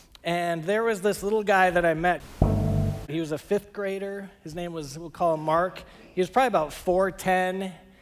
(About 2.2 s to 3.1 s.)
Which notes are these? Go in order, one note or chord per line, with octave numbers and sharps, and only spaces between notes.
G1 D#3 A3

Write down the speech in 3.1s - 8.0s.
He was a fifth grader. His name was, we'll call him Mark. He was probably about 4'10,